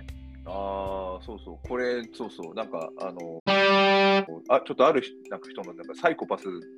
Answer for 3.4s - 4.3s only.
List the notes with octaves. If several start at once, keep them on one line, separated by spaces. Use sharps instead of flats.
G3 G4